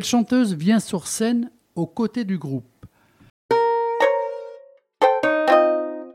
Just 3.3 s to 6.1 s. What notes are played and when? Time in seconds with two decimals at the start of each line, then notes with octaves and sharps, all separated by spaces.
3.51 A#4
4.00 C5 C#5 A#5
5.02 A4 C5 G5
5.23 D#4 C#5
5.48 C4 F4 D#5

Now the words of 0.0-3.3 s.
chanteuse vient sur scène aux côtés du groupe?